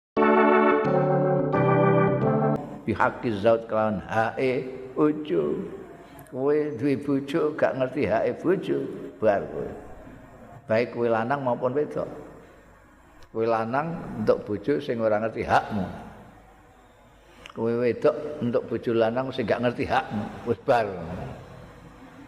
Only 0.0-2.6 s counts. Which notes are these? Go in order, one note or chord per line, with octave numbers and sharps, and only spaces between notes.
A3 D4 F#4 A4
D3 F#3 C4
C3 E3 G3 D4 G4
D3 A3 C4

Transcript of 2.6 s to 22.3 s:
bihaqi zaut kelawan hae bojo. Kowe duwe bojo gak ngerti hae bojo bar kowe. Baik kowe lanang maupun wedok. Kowe lanang untuk bojo sing ora ngerti hakmu. Kowe wedok untuk bojo lanang sing gak ngerti hak wis bar.